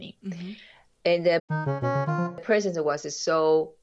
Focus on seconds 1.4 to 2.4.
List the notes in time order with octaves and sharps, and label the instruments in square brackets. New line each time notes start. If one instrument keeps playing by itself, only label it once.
[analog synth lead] D#3 [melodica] D#4
[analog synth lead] C#3 [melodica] C#4
[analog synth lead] B2 [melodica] C#4
[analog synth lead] C#3
[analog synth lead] D#3 [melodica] F4
[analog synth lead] F3